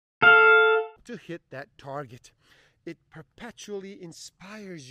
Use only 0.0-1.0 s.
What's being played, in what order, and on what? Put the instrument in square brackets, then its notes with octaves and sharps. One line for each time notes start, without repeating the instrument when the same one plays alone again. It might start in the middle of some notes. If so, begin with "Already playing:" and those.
[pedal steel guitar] A4 F5